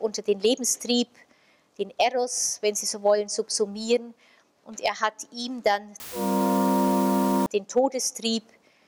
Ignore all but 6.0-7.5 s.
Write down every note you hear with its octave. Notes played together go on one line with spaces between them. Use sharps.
G3 C4 F4 A#4 D5